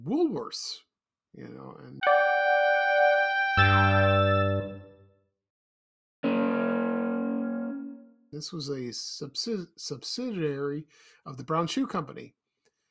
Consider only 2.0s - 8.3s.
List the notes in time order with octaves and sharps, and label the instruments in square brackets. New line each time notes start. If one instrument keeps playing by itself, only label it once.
[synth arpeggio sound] D5 F#5 [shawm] G5
[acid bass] G2 [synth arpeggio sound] E6 A6
[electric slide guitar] A#3 C#4